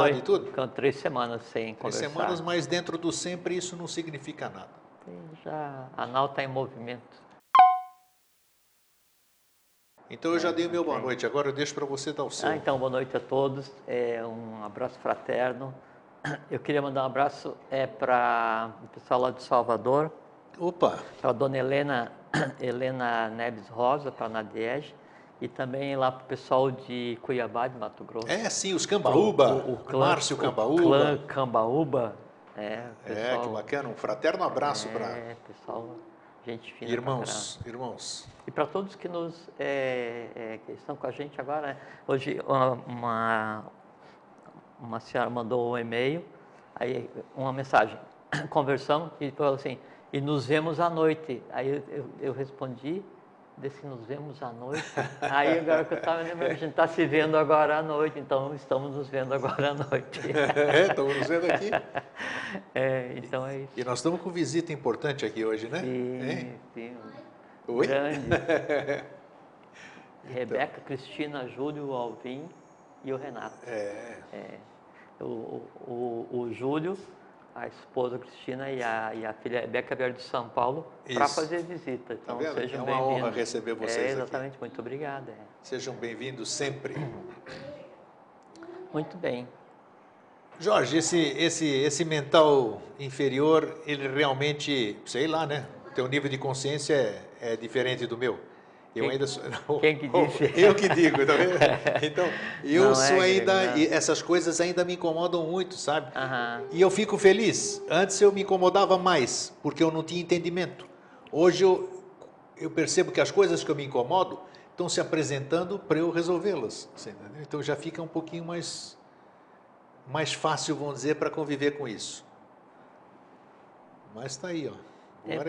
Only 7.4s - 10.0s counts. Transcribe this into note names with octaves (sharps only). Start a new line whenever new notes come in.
F#5 C6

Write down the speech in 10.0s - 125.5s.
Então eu já dei o meu boa noite, agora eu deixo para você dar o seu. Ah, então, boa noite a todos, é, um abraço fraterno. Eu queria mandar um abraço é, para o pessoal lá de Salvador. Opa! Para a dona Helena, Helena Neves Rosa, para a Nadiege. E também lá para o pessoal de Cuiabá, de Mato Grosso. É, sim, os Cambaúba, o, o, o clã, Márcio Cambaúba. O clã Cambaúba. É, pessoal, é, que bacana, um fraterno abraço é, para... É, pessoal gente fina. Irmãos, irmãos. E para todos que nos é, é, que estão com a gente agora, né? hoje uma, uma senhora mandou um e-mail, aí uma mensagem, conversão, e falou assim, e nos vemos à noite. Aí eu, eu, eu respondi, desse nos vemos à noite. Aí agora que eu estava lembrando, a gente está se vendo agora à noite, então estamos nos vendo agora à noite. é, estamos nos vendo aqui. É, então é isso. E nós estamos com visita importante aqui hoje, né? Sim, sim. Oi? Grande. Rebeca, Cristina, Júlio, Alvim e o Renato. É. é. O, o, o Júlio a esposa Cristina e a, e a filha Rebeca vieram de São Paulo para fazer visita. Tá Então vendo? sejam É uma honra receber vocês É, aqui. exatamente, muito obrigado. é. Sejam bem-vindos sempre. Muito bem. Jorge, esse, esse, esse mental inferior, ele realmente, sei lá, né? O teu nível de consciência é, é diferente do meu. Eu Quem- ainda sou. quem que disse? Eu que digo, tá vendo? Então, eu Não é, sou ainda. Não. e essas coisas ainda me incomodam muito, sabe? Aham. E eu fico feliz. Antes eu me incomodava mais, porque eu não tinha entendimento. Hoje eu, eu percebo que as coisas que eu me incomodo estão se apresentando para eu resolvê-las. Então já fica um pouquinho mais, mais fácil, vamos dizer, para conviver com isso. Mas está aí, ó. Agora